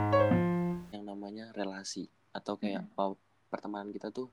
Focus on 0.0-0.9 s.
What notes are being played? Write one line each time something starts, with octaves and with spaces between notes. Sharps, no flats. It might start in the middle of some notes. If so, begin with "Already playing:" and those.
Already playing: G#2
C#5
C5
F3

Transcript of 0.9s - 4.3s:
yang namanya relasi atau kayak mm -hmm. pertemanan kita tuh